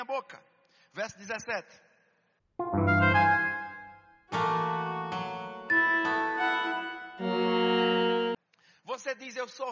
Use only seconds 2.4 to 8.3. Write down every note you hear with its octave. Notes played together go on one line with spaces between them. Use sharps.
F4
G2 E3
F5
C5
G#5
E3 A3 A#3 F#4
F#3
E4 A6
A3 B3
E4 F#5
F#3 A#3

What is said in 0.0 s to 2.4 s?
boca. Verso 17: